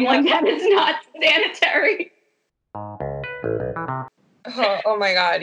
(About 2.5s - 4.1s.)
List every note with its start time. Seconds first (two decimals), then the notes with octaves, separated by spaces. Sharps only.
2.75 G#2
3.00 C#2
3.24 B4
3.44 A1
3.60 B1
3.76 E3
3.88 C3